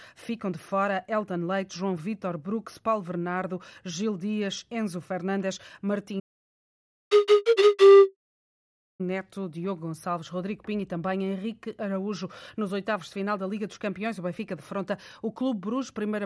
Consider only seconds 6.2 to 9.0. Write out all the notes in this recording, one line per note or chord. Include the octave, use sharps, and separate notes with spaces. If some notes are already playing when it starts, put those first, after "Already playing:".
G#4
G#4
A#4
G4
G#4
G4